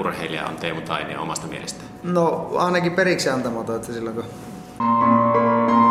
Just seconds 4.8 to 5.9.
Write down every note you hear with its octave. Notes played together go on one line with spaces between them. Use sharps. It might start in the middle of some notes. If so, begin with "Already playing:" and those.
Already playing: A#2 A#5 C6
A#2 B5 C#6
A#3 B5 C#6
A#2 A#5 C6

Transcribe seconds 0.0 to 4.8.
urheilija on Teemu Tainio omasta mielestä? No ainakin periksi antamaton, että silloin kun